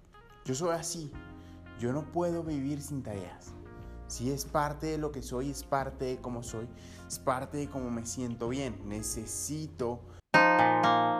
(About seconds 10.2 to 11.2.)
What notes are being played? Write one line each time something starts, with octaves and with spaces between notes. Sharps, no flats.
F3 D#4
A#2
A#3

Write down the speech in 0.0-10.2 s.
Yo soy así. Yo no puedo vivir sin tareas. Si es parte de lo que soy, es parte de cómo soy, es parte de cómo me siento bien. Necesito